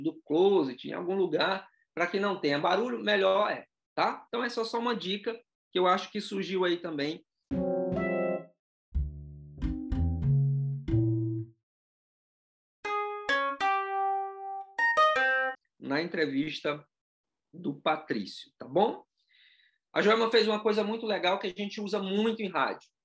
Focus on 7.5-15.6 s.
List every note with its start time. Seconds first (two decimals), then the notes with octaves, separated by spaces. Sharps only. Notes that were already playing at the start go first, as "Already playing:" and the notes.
7.51 F3 F#3 C4 C#4
7.92 F3 G3 G#3 E5
8.95 D2
9.62 C4 D#4
9.92 E2 C4
10.22 C#3 A#3
10.88 A#2 E4
12.85 G#4
13.29 C#4
13.61 G4
14.79 A#5
14.97 D#5
15.16 C4